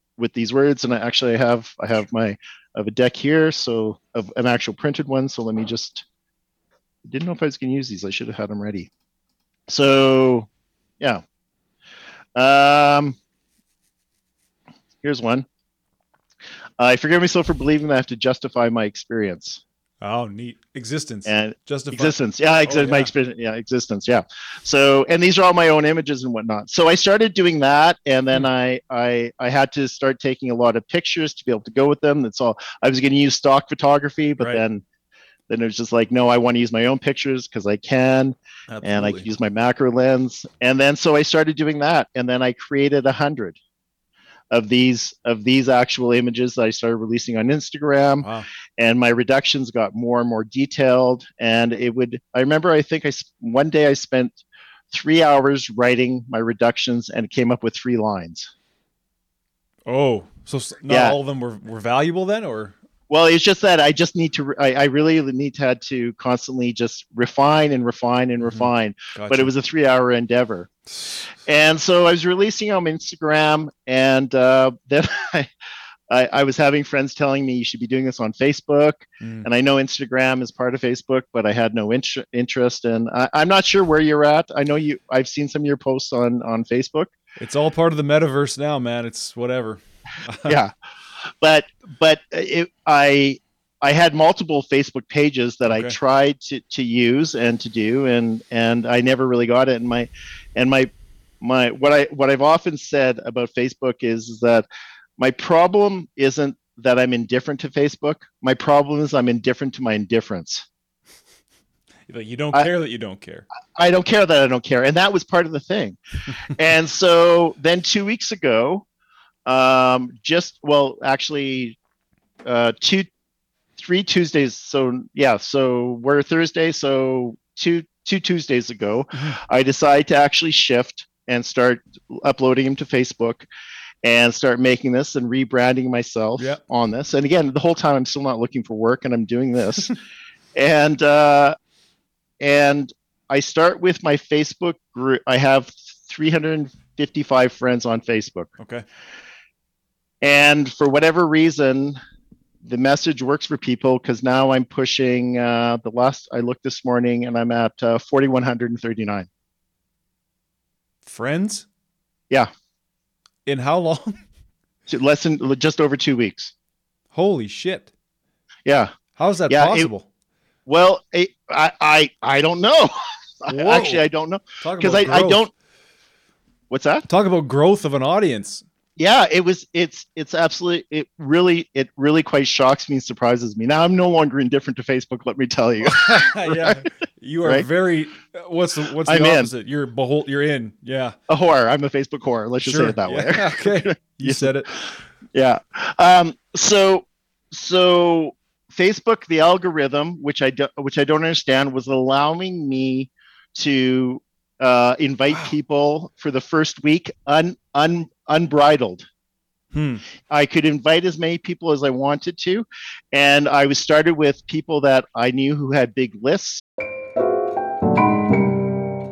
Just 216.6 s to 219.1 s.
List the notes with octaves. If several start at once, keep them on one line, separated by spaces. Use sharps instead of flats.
C5 D7
F4 F#4 G#4 B4 C5 E5
G5
A#2 D3 F#3
G#2 D#4 F#5 B5 C6 D7
G2 C3 G3 A#4 G5 C#7